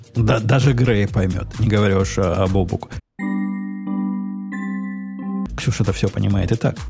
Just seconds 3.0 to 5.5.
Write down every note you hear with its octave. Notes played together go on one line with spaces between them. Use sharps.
G3 B3 D4 A#6 C7
G3 B3 D4
G3 C4 A6 B6
G3 C4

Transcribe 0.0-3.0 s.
Да, даже Грей поймет, не говоря уж о, об обуку.